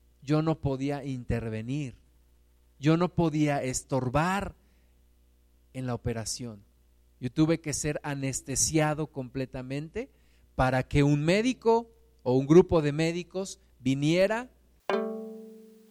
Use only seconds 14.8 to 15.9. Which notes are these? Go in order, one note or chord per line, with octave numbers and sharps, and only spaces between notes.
G3 A3